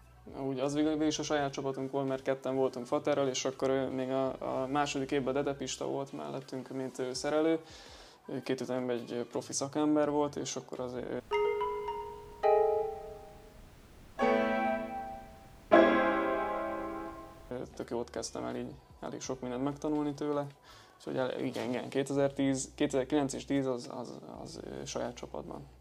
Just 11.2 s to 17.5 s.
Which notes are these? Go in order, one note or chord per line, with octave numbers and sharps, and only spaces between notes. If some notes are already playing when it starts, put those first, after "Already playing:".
G#4 A#5 C7
A#4
B5
A#5
G#4 A4 D#5 E5 G5 G#5
A3 B3 E4 C#5 E5 G5
G#3 C#4 E4 G4 C5 G#6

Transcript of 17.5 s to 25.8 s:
tök jót kezdtem el így elég sok mindent megtanulni tőle. Úgyhogy igen, igen, 2010, 2009 és 10 az, az, az, saját csapatban.